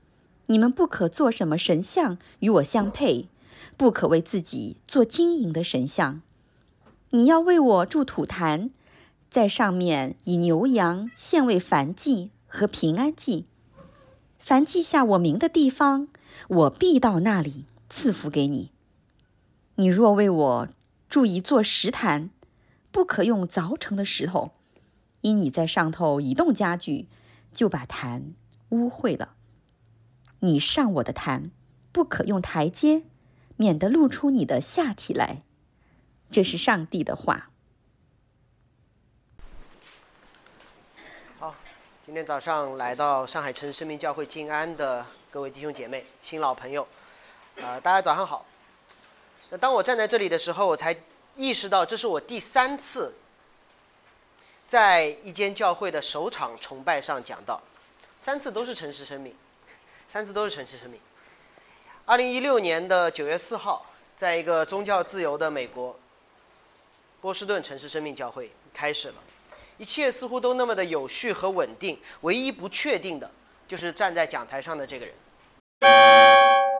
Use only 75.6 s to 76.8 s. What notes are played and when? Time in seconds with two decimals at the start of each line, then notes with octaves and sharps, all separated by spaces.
75.83 C#5 G5